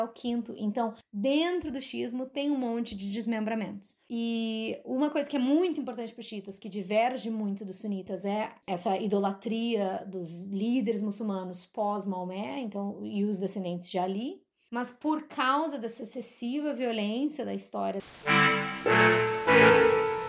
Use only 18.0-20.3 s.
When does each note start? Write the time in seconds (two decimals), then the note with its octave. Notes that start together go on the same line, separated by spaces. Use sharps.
18.25 D3 G3 C4 E4
18.86 A#2 F#3 A3 A4
19.47 A2 E3 A3 C#4 B4
19.54 A#4
19.61 A4
19.69 A#4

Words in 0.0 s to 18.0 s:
o quinto. Então, dentro do xismo tem um monte de desmembramentos. E uma coisa que é muito importante para os xiitas, que diverge muito dos sunitas, é essa idolatria dos líderes muçulmanos pós-Maomé, então, e os descendentes de Ali, mas por causa dessa excessiva violência da história